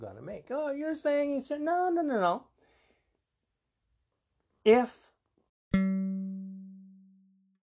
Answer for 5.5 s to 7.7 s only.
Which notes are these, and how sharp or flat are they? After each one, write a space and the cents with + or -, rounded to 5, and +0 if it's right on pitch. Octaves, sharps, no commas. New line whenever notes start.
G3 -40